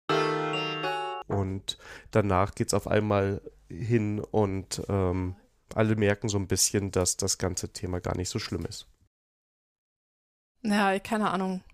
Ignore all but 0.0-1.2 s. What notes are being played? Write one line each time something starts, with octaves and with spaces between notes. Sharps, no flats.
D#3 A3 F4 G4 A4 A5 E6 F6
F#3 F7
F#4 C#5 G#5 F#6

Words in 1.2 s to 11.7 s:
und danach geht's auf einmal hin und ähm, alle merken so ein bisschen, dass das ganze Thema gar nicht so schlimm ist. Ja, keine Ahnung.